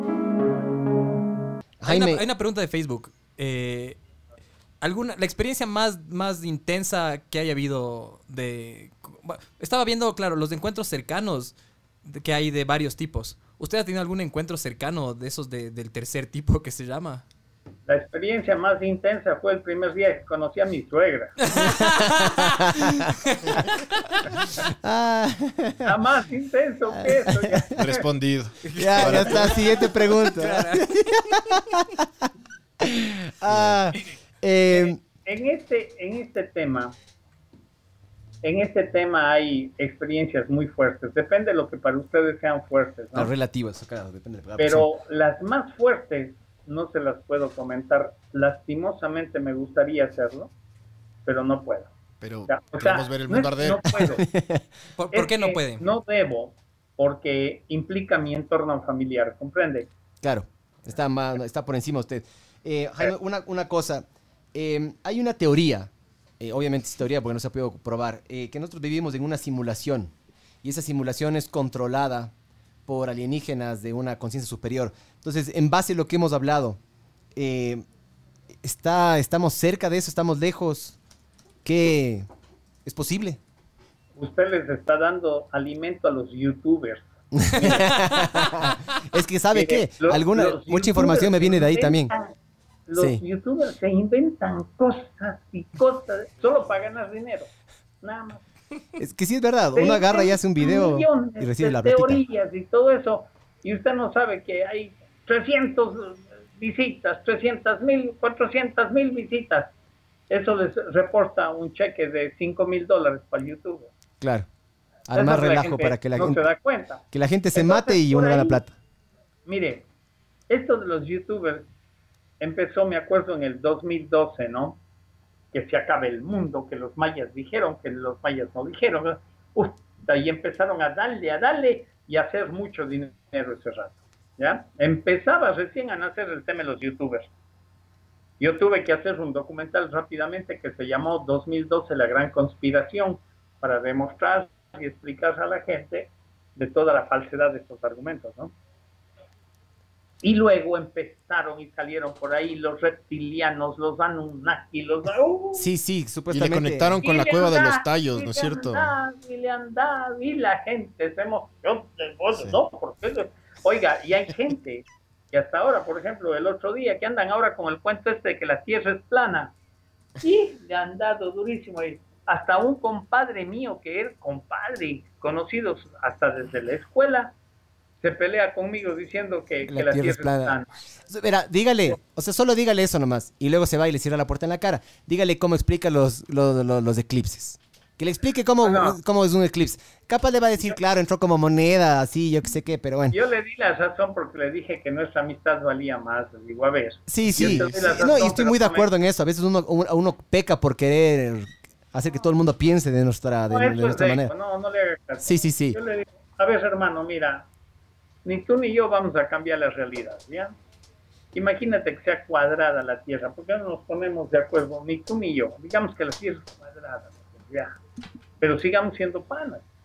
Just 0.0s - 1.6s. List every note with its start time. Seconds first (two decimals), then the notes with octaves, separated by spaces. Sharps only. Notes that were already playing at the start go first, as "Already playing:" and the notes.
Already playing: G#3 A#3 C#4
0.08 E4
0.39 C#3
0.86 G#3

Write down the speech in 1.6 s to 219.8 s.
Hay Jaime- una, hay una pregunta de Facebook. Eh, ¿alguna, la experiencia más, más intensa que haya habido de... Estaba viendo, claro, los encuentros cercanos que hay de varios tipos. ¿Usted ha tenido algún encuentro cercano de esos de- del tercer tipo que se llama? La experiencia más intensa fue el primer día que conocí a mi suegra. Ah, Nada más intenso que eso. ya. Respondido. ya, ya está. Siguiente pregunta. Ah, eh, En este, en este tema, en este tema hay experiencias muy fuertes. Depende de lo que para ustedes sean fuertes, ¿no? las relativas, claro, depende de la Pero las más fuertes no se las puedo comentar. Lastimosamente me gustaría hacerlo, pero no puedo. Pero O sea, o sea, queremos ver el no mundo es- arder. No puedo. ¿Por, qué no puede? No debo, porque implica mi entorno familiar, ¿comprende? Claro, está, más, está por encima usted. Eh, Jaime, una, una cosa. eh, hay una teoría, eh, obviamente es teoría porque no se ha podido probar, eh, que nosotros vivimos en una simulación. Y esa simulación es controlada por alienígenas de una conciencia superior. Entonces, en base a lo que hemos hablado, eh, está, ¿estamos cerca de eso? ¿Estamos lejos? ¿Qué es posible? Usted les está dando alimento a los youtubers. es que, ¿sabe los- Alguna, mucha información me viene de ahí también. Los Sí. youtubers se inventan cosas y cosas solo para ganar dinero. Nada más. Es que sí es verdad, uno agarra y hace un video y recibe de la platita. teorías y todo eso. Y usted no sabe que hay 300 visitas, 300 mil, 400 mil visitas. Eso les reporta un cheque de 5 mil dólares para YouTube. Claro. Además la relajo para que la no gente, se da cuenta. que la gente se Entonces, mate y uno gana ahí- plata. Mire, esto de los youtubers empezó, me acuerdo, en el 2012, ¿no? Que se acabe el mundo, que los mayas dijeron, que los mayas no dijeron. Uf, ahí empezaron a darle, a darle y a hacer mucho dinero ese rato. ¿Ya? Empezaba recién a nacer el tema de los youtubers. Yo tuve que hacer un documental rápidamente que se llamó 2012 La Gran Conspiración para demostrar y explicar a la gente de toda la falsedad de estos argumentos, ¿no? Y luego empezaron y salieron por ahí los reptilianos, los Anunnaki, los... ¡Uh! Sí, sí, Y le supuestamente. conectaron con Y la cueva de los tallos, ¿no es cierto? dado, Y le han dado, y la gente se emocionó. Sí. No, porque eso- Oiga, y hay gente que hasta ahora, por ejemplo, el otro día, que andan ahora con el cuento este de que la tierra es plana, y le han dado durísimo. Y hasta un compadre mío, que es compadre, conocidos hasta desde la escuela, se pelea conmigo diciendo que, que la, tierra, es plana. Mira, dígale, o sea, solo dígale eso nomás. Y luego se va y le cierra la puerta en la cara. Dígale cómo explica los, los, los- los eclipses. Que le explique cómo, No. cómo es un eclipse. Capaz le va a decir, claro, entró como moneda, así, yo qué sé qué, pero bueno. Yo le di la razón porque le dije que nuestra amistad valía más. Digo, a ver. Sí, sí. La No, y estoy muy de acuerdo en eso. A veces uno, uno, uno peca por querer hacer que todo el mundo piense de nuestra, de, No, de nuestra de manera. no, no le hagas caso. Sí, sí, sí. Yo le digo, a ver, hermano, mira, ni tú ni yo vamos a cambiar la realidad, ¿ya? Imagínate que sea cuadrada la Tierra, ¿por qué no nos ponemos de acuerdo? Ni tú ni yo. Digamos que la Tierra es cuadrada, ya. Pero sigamos siendo panas.